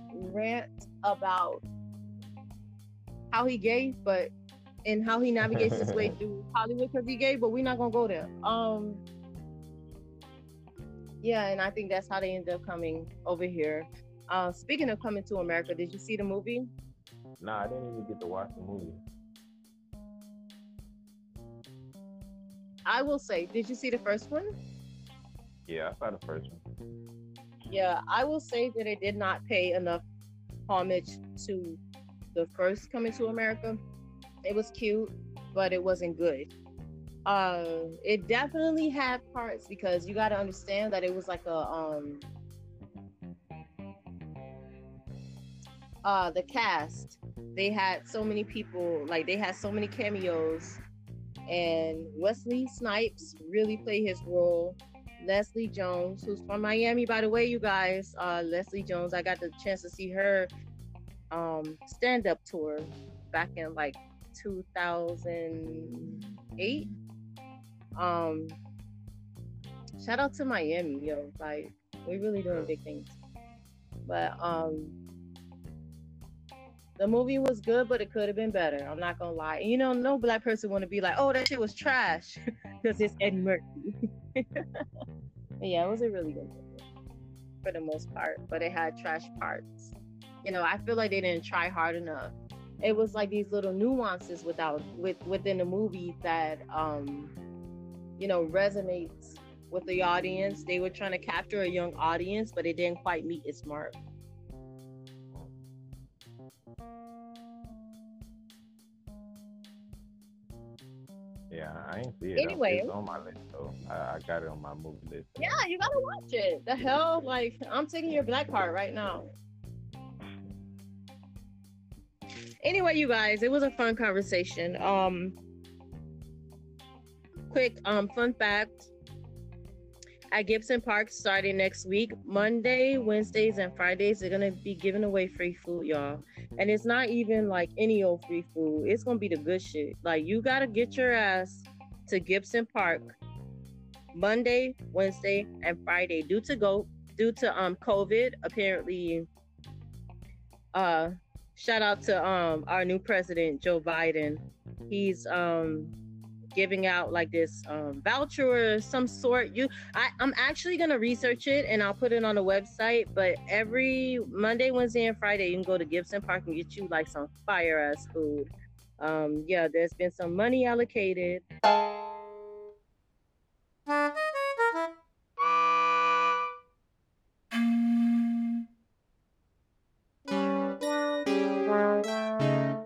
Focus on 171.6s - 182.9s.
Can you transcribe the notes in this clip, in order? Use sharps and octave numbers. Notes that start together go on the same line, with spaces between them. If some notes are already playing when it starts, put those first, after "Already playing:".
G#3 G#4 A4 F5 A5
D4
D#5
C#5
A#4
E4
B4 D6
A#3
G3 C#4 B4
D4 B4 A#6
G3 C#4 G4 G#4
G#3
A3 E5 G5
C#3 D#4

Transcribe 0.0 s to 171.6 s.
rant about how he gay, but and how he navigates his way through Hollywood because he gay, but we're not gonna go there. Um, yeah, and I think that's how they end up coming over here. Uh, speaking of coming to America, did you see the movie? Nah, I didn't even get to watch the movie. I will say, did you see the first one? Yeah, I saw the first one. Yeah, I will say that it did not pay enough homage to the first Coming to America. It was cute, but it wasn't good. Uh, it definitely had parts because you got to understand that it was like a um uh the cast they had so many people like they had so many cameos and wesley snipes really played his role leslie jones who's from miami by the way you guys uh leslie jones i got the chance to see her um stand-up tour back in like 2008 um shout out to miami yo like we really doing big things but um the movie was good, but it could have been better. I'm not gonna lie. And, you know, no black person want to be like, "Oh, that shit was trash," because it's Eddie Murphy. yeah, it was a really good movie for the most part, but it had trash parts. You know, I feel like they didn't try hard enough. It was like these little nuances without with within the movie that um, you know resonates with the audience. They were trying to capture a young audience, but it didn't quite meet its mark. Yeah, I ain't see it. Anyway. it's on my list, so I, I got it on my movie list. Yeah, you gotta watch it. The hell, like I'm taking your black card right now. Anyway, you guys, it was a fun conversation. Um, quick um fun fact at Gibson Park starting next week. Monday, Wednesdays, and Fridays, they're gonna be giving away free food, y'all. And it's not even like any old free food. It's gonna be the good shit. Like you gotta get your ass to Gibson Park Monday, Wednesday, and Friday due to go due to um COVID. Apparently, uh, shout out to um our new president Joe Biden. He's um giving out like this um, voucher or some sort. You, I, I'm actually gonna research it and I'll put it on the website. But every Monday, Wednesday, and Friday, you can go to Gibson Park and get you like some fire ass food. Um, yeah, there's been some money allocated